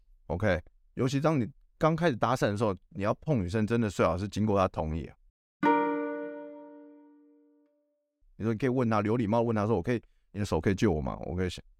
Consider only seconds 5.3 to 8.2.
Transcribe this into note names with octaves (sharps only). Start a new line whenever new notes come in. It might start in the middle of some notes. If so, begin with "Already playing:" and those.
D4 A#4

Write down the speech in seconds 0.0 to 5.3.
OK，尤其当你刚开始搭讪的时候，你要碰女生，真的最好是经过她同意啊。